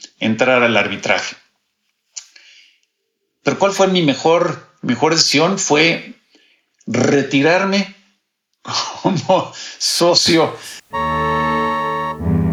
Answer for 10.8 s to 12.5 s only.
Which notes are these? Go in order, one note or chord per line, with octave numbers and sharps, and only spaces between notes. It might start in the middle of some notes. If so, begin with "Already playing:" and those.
D#2 A4 C#5 A#5
E2 G2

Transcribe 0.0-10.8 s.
entrar al arbitraje. Pero ¿cuál fue mi mejor, mejor decisión? Fue retirarme como socio